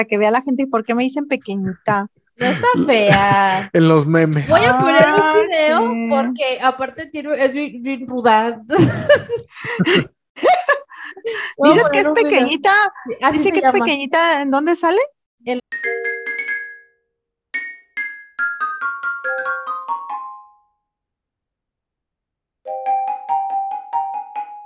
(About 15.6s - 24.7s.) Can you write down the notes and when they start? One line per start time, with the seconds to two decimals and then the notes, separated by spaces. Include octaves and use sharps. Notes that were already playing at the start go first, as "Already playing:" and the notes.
15.72 A#6
15.83 G4 A#4 F5 G#6 C7
16.04 G#6 C7
16.26 G#6 C7
16.39 C#7
16.48 G#6 C7
17.54 A#6 C#7
17.97 G#6 C7
18.39 F6 G#6
18.60 D#6 G6
18.81 C#6 F6
19.03 C#6 F6
19.24 C5 G5 F6 G#6
19.38 G6
19.45 C#6 F6
19.67 C6 D#6
19.88 A#5 C#6
20.10 G#5 C6
22.65 C5 D#5 G5
22.86 G5
23.08 G#5
23.29 G5 A#5
23.50 G5
23.71 G#5
23.93 G5 A#5
24.14 G#5
24.36 G#5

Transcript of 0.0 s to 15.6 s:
que vea la gente por qué me dicen pequeñita. No está fea. En los memes. Voy a poner Ah, un video sí. porque aparte tiene, es bien, bien ruda. Dices que es pequeñita. Así Dice que es pequeñita. ¿En dónde sale? en